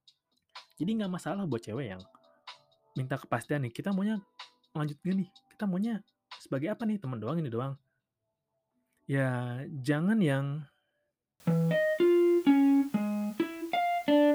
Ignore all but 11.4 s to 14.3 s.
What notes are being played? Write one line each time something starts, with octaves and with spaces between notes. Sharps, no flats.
E3
D#5
F4
C#4
G#3
E4
F5
D4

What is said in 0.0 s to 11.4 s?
Jadi nggak masalah buat cewek yang minta kepastian nih, kita maunya lanjut gini, kita maunya sebagai apa nih, teman doang ini doang. Ya jangan yang